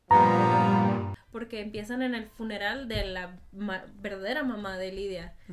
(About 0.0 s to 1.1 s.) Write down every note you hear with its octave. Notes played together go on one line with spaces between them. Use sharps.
G2 A#2 F3 G3 B3 A#5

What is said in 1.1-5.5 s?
porque empiezan en el funeral de la ma- verdadera mamá de Lidia,